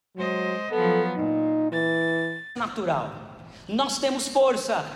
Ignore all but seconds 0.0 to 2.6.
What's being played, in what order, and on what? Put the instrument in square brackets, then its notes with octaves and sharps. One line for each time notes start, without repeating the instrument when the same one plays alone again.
[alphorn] F#3 [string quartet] G#3 C5 D#5
[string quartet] F3 F#3 B3 [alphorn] A4
[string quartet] A#2 [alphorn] D#4
[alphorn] E3 [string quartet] A6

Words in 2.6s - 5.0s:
natural. Nós temos força